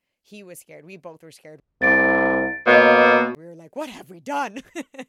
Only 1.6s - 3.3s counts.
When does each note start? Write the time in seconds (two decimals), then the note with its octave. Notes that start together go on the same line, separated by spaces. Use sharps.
1.82 C2 A6 D7
2.67 B2 A#3 C#5 D#5 F5